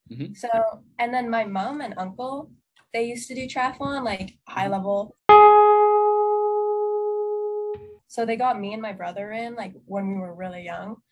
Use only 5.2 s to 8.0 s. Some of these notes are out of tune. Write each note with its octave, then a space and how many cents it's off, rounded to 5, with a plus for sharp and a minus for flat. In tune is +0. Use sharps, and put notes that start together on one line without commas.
G#4 +15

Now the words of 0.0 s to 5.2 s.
Mm-hmm. So, and then my mom and uncle, they used to do triathlon like high level.